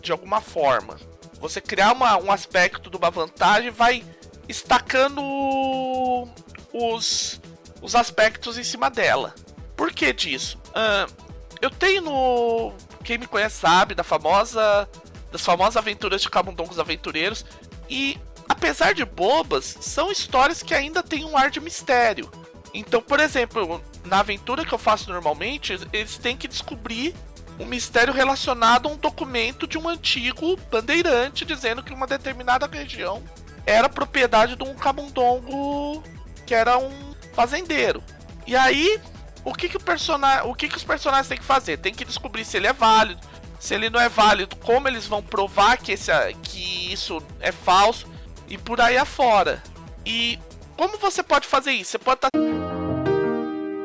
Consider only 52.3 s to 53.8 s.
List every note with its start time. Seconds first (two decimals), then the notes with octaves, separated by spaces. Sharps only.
52.34 A#3 D#4
52.51 F2
52.70 F2
52.88 C3
53.05 D#3 G4
53.23 A#3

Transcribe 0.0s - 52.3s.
de alguma forma, você criar uma, um aspecto de uma vantagem vai estacando os, os aspectos em cima dela. Por que disso? Uh, eu tenho no. Quem me conhece sabe da famosa. Das famosas aventuras de Camundongos Aventureiros. E apesar de bobas, são histórias que ainda têm um ar de mistério. Então, por exemplo, na aventura que eu faço normalmente, eles têm que descobrir um mistério relacionado a um documento de um antigo bandeirante dizendo que uma determinada região era propriedade de um camundongo que era um fazendeiro. E aí o que que o personagem, o que que os personagens têm que fazer? Tem que descobrir se ele é válido, se ele não é válido, como eles vão provar que esse que isso é falso e por aí afora. E como você pode fazer isso? Você pode estar